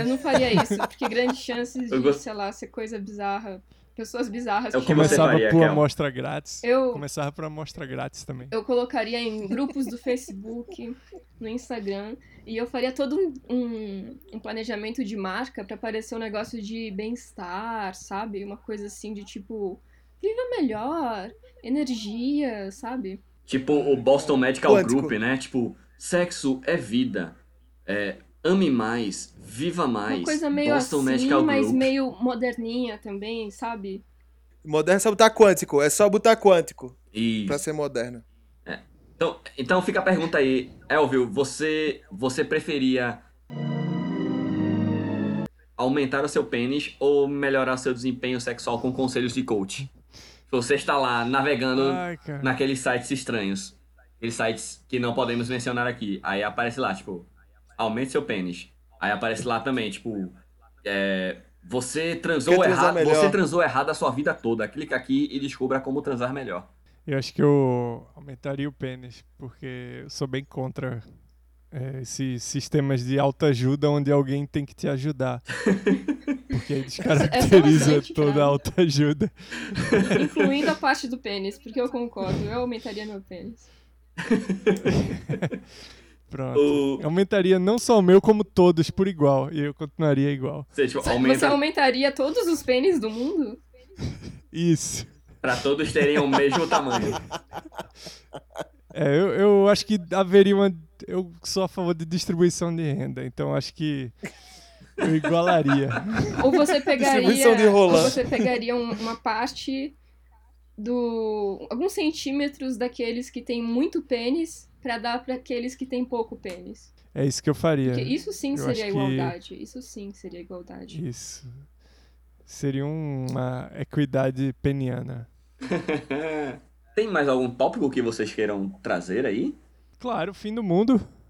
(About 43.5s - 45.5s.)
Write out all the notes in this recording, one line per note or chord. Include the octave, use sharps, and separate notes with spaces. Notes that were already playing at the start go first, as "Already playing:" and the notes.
Already playing: D3 F3 A#3 D#4 B5
E2 B2 G3 C4 D#4
G#2 D#3 F#3 A#3 D#4 A#5
D#3 G#3 C#4 E4 A5